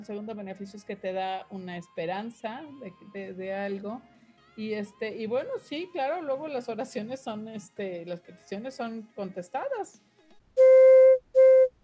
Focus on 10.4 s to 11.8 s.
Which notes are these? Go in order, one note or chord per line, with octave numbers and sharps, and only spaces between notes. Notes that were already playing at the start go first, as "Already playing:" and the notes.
C5
C5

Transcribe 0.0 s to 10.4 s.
El segundo beneficio es que te da una esperanza de, algo. Y este, y bueno, sí, claro, luego las oraciones son, este, las peticiones son contestadas.